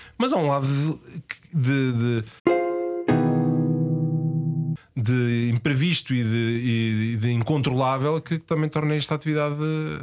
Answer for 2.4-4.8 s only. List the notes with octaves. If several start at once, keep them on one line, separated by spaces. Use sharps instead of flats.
F4 G#4 C5 F5
B2 D#3 E3 B3 D#4 G#4